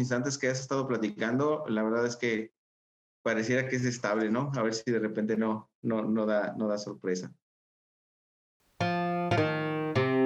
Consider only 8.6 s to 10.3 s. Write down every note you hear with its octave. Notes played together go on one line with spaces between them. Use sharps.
F3
F3
D#3
C3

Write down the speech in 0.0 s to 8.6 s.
instantes que has estado platicando, la verdad es que pareciera que es estable, ¿no? A ver si de repente no, no, no, da, no da sorpresa.